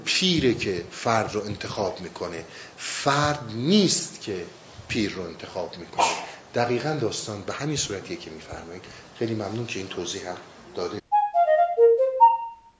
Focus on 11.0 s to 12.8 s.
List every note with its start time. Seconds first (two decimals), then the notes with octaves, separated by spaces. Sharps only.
11.12 G#5
11.34 F5
11.46 D#5
11.57 F5
11.77 A#4
11.98 C5
12.20 A#5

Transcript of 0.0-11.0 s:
پیره که فرد رو انتخاب می‌کنه فرد نیست که پیر رو انتخاب می‌کنه. دقیقا داستان به همین صورتیه که میفرمایید. خیلی ممنون که این توضیح هم داده